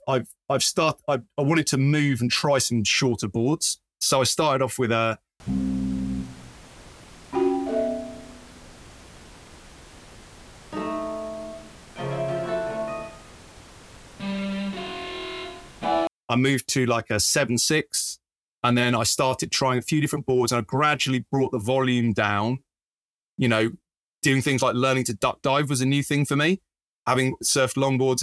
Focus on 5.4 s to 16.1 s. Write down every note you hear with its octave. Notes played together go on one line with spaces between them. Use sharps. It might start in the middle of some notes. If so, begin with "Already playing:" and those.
B1 G3 C4
C#4 F4 F#4 G5
B3 A4 D#5 E5
A3 D#4
C#3 F3 D#4 G5
E4
F3 C4 G4
E4 F#4 A4
D3 A3
D#5
G3
F#4 F5
E3 A3 D5 F#5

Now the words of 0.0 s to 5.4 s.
I've I've started. I, I wanted to move and try some shorter boards. So I started off with a.